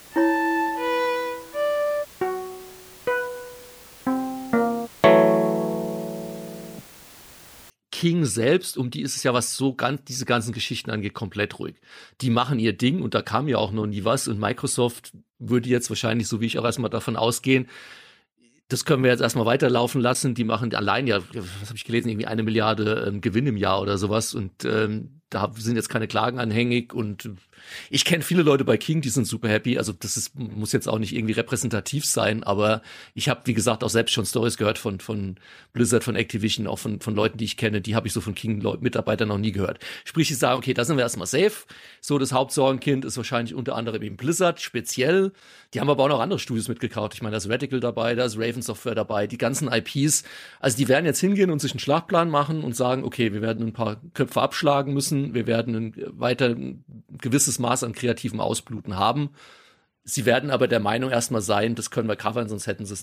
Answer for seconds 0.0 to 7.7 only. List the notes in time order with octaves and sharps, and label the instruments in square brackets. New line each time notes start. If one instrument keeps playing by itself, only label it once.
[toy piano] E4 C#5 B5 [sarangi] A5
[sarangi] B4
D5
[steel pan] F#4
B4
C4
A#3
[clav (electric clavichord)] E3 F#3 A3 C#5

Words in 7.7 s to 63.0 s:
King selbst, um die ist es ja, was so ganz, diese ganzen Geschichten angeht, komplett ruhig. Die machen ihr Ding und da kam ja auch noch nie was und Microsoft würde jetzt wahrscheinlich, so wie ich auch erstmal davon ausgehen, das können wir jetzt erstmal weiterlaufen lassen. Die machen allein ja, was habe ich gelesen, irgendwie eine Milliarde ähm, Gewinn im Jahr oder sowas und ähm, da sind jetzt keine Klagen anhängig und ich kenne viele Leute bei King, die sind super happy. Also das ist, muss jetzt auch nicht irgendwie repräsentativ sein, aber ich habe, wie gesagt, auch selbst schon Stories gehört von, von Blizzard, von Activision, auch von, von Leuten, die ich kenne, die habe ich so von King-Mitarbeitern noch nie gehört. Sprich, ich sage, okay, da sind wir erstmal safe. So, das Hauptsorgenkind ist wahrscheinlich unter anderem eben Blizzard, speziell. Die haben aber auch noch andere Studios mitgekauft. Ich meine, da ist Radical dabei, da ist Raven Software dabei, die ganzen IPs. Also die werden jetzt hingehen und sich einen Schlagplan machen und sagen, okay, wir werden ein paar Köpfe abschlagen müssen. Wir werden weiter ein gewisses Maß an kreativem Ausbluten haben. Sie werden aber der Meinung erstmal sein, das können wir covern, sonst hätten sie es